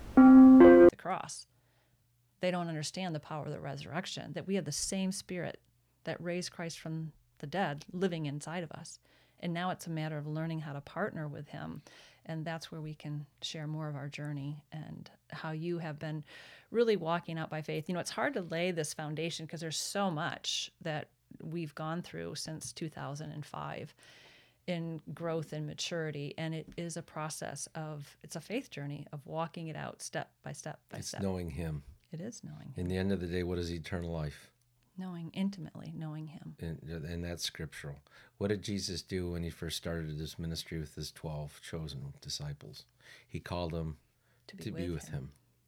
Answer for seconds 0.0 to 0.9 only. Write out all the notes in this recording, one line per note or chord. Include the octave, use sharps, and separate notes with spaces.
C4
F4 C5